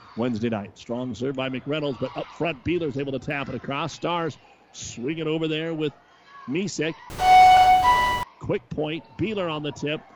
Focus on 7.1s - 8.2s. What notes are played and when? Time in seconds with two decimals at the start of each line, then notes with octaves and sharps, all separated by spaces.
7.22 F#5
7.84 B5